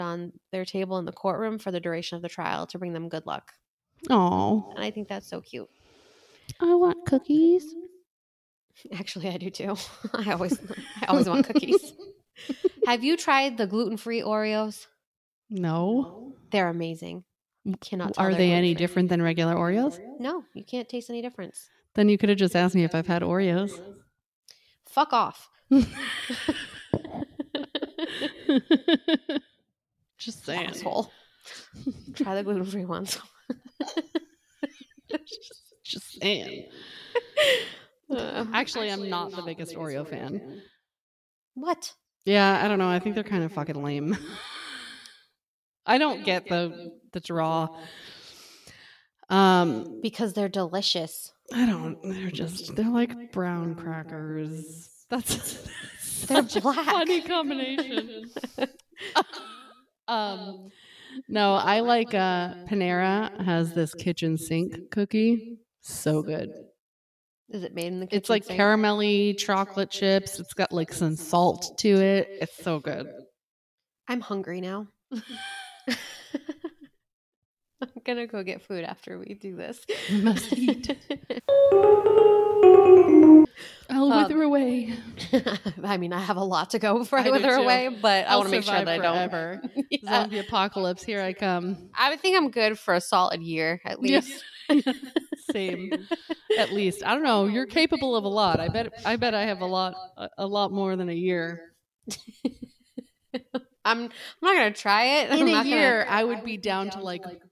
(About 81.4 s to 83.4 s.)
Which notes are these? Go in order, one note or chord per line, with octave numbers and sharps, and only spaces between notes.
C#5
G4
G#4
A4
G#4
F#4
G4
F#4
F4
D#4
D#4